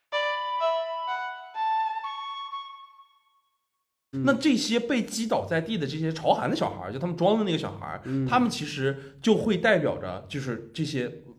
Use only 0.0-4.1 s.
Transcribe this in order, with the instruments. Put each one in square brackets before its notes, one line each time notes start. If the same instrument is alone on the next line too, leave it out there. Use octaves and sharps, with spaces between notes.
[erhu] D5 [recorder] B5
[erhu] E5
F#5
A5
[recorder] C#6
C#6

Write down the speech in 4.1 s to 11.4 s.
那这些被击倒在地的这些朝韩的小孩儿，就他们装的那个小孩儿，他们其实就会代表着就是这些